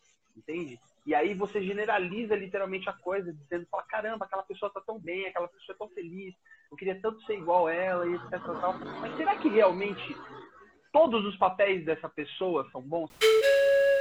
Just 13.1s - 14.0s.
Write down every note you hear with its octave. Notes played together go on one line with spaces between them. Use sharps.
A4
C#5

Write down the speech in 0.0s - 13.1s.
entende? E aí você generaliza literalmente a coisa, dizendo, fala, caramba, aquela pessoa tá tão bem, aquela pessoa é tão feliz, eu queria tanto ser igual ela, e etc. Tal. Mas será que realmente todos os papéis dessa pessoa são bons?